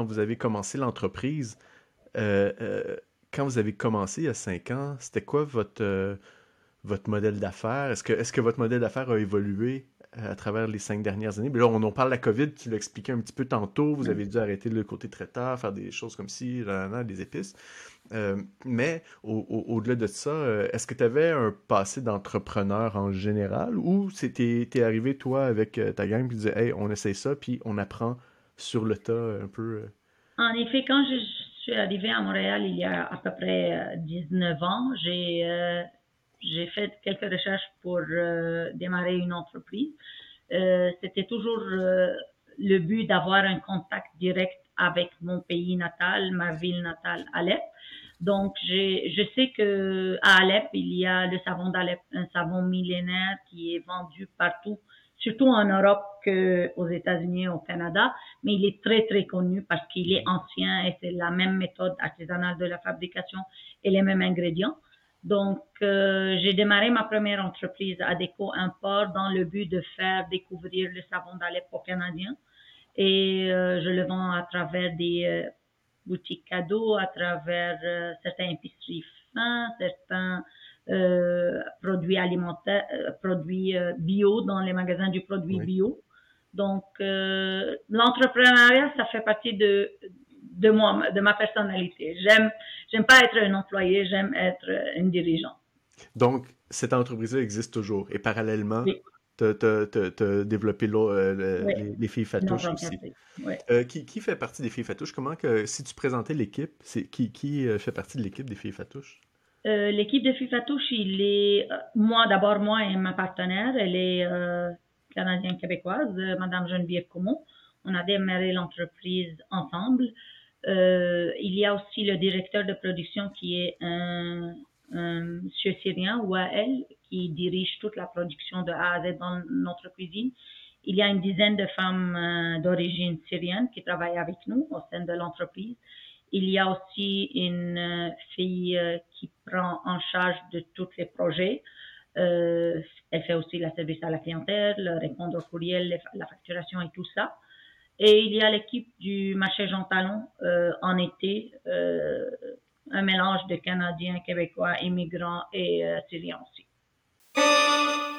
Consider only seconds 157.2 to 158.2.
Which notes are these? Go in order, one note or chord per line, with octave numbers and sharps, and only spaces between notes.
D4 D#6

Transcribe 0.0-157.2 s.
vous avez commencé l'entreprise. Quand vous avez commencé il y a cinq ans, c'était quoi votre votre modèle d'affaires? Est-ce que est-ce que votre modèle d'affaires a évolué à travers les cinq dernières années? Mais là, on en parle de la COVID, tu l'as expliqué un petit peu tantôt. Vous avez dû arrêter le côté traiteur, faire des choses comme ci, là, là, des épices. Euh, mais au-delà de ça, euh, est-ce que tu avais un passé d'entrepreneur en général ou c'était t'es arrivé toi avec euh, ta gang puis disais hey on essaie ça puis on apprend sur le tas un peu. En effet, quand je suis arrivée à Montréal il y a à peu près 19 ans, j'ai j'ai fait quelques recherches pour démarrer une entreprise. C'était toujours le but d'avoir un contact direct avec mon pays natal, ma ville natale, Alep. Donc, je sais que à Alep, il y a le savon d'Alep, un savon millénaire qui est vendu partout, surtout en Europe qu'aux États-Unis et au Canada, mais il est très, très connu parce qu'il est ancien et c'est la même méthode artisanale de la fabrication et les mêmes ingrédients. Donc, euh, j'ai démarré ma première entreprise à Déco Import dans le but de faire découvrir le savon d'Alep aux Canadiens et euh, je le vends à travers des euh, boutiques cadeaux, à travers euh, certains épiceries fins, certains produits alimentaires, produits bio dans les magasins du produit bio. Donc l'entrepreneuriat, ça fait partie de de moi, de ma personnalité. J'aime j'aime pas être un employé, j'aime être une dirigeante. Donc cette entreprise-là existe toujours et parallèlement, T'as développé euh, les, filles fatouches aussi. Euh, qui, qui, fait partie des filles fatouches? Comment que, si tu présentais l'équipe, c'est qui, qui euh, fait partie de l'équipe des filles fatouches? l'équipe des filles fatouches, il est, moi, d'abord, moi et ma partenaire, elle est canadienne québécoise, Madame Geneviève Comont. On a démarré l'entreprise ensemble. Il y a aussi le directeur de production qui est un, euh, monsieur syrien, Wael, qui dirige toute la production de A à Z dans notre cuisine. Il y a une dizaine de femmes euh, d'origine syrienne qui travaillent avec nous au sein de l'entreprise. Il y a aussi une euh, fille euh, qui prend en charge de tous les projets. Euh, elle fait aussi la service à la clientèle, répondre aux courriels, la facturation et tout ça. Et il y a l'équipe du marché Jean Talon euh, en été, euh, un mélange de Canadiens, Québécois, immigrants et euh, Syriens aussi.